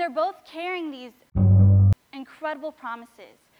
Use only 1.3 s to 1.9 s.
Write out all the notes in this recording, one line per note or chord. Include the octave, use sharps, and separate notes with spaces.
G1 G2 D3 F#3
G3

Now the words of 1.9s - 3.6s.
incredible promises.